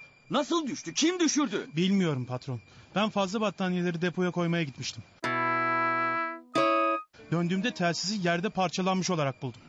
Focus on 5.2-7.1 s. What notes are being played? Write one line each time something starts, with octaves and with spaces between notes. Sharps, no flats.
B2 E4
E4 C#5 D#6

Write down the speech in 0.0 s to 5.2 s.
Nasıl düştü? Kim düşürdü? Bilmiyorum patron. Ben fazla battaniyeleri depoya koymaya gitmiştim.